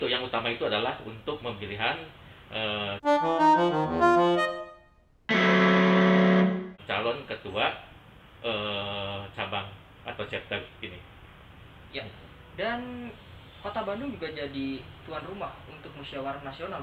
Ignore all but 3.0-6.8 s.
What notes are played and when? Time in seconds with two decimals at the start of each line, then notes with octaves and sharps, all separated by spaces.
3.05 D4
3.22 E3
3.39 D#4
3.55 F3
3.69 D#3
3.84 E2
4.00 F4
4.15 F3
4.37 D#5
5.30 F#3 A3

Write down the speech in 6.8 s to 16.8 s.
calon ketua eh, cabang atau chapter ini. Dan Kota Bandung juga jadi tuan rumah untuk musyawarah nasional